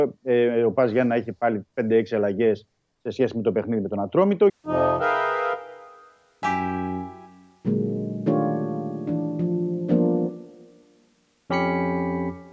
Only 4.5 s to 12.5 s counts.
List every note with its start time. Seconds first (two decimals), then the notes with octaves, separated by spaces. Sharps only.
4.66 F2 C3 F3 D#4
5.00 G#4 A#4 B4 E5 F5 G5
6.43 F#2 E4 G4 G#5
7.65 A#2 D3 F#3 G#3 A#3
8.26 D#3 A3 D4 F4 G4 C#5
9.07 E3 D4
9.39 F3
9.89 F3 G3 A#3 B3 D4 C5
11.50 F2 C#4 G4 B5 B6 C#7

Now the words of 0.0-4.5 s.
Ε, ο Πας Γιάννα έχει πάλι 5-6 αλλαγές σε σχέση με το παιχνίδι με τον Ατρόμητο.